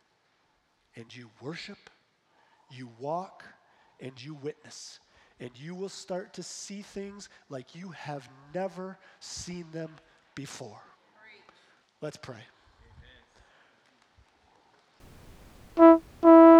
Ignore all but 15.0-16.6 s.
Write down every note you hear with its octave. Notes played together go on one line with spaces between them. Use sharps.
E4
E4